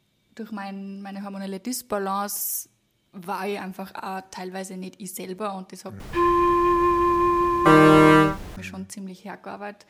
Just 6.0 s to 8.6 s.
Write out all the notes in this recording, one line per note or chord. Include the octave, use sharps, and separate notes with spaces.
F4
D#3 G3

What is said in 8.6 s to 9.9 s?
mich schon ziemlich hergearbeitet.